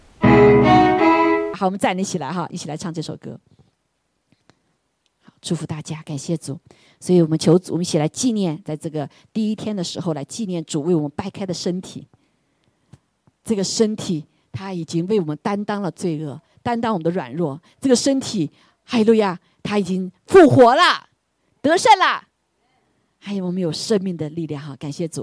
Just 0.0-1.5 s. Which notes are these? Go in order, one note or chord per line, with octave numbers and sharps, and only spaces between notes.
C#2 B2 G#3 E4 G#4
D#4 F#4
E4 G#4